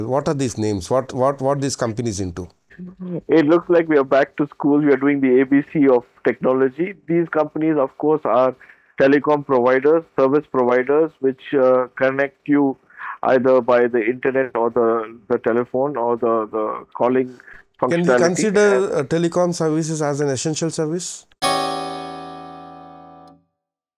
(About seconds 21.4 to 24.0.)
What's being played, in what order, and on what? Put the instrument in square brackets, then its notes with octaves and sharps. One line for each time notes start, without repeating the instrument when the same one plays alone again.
[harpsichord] E2 C#4 G4 C#5 D#5 C#6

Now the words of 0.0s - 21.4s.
What are these names? What what what these companies into? it looks like we are back to school we are doing the abc of technology these companies of course are telecom providers, service providers, which uh, connect you either by the internet or the, the telephone or the, the calling functionality. Can we consider uh, telecom services as an essential service?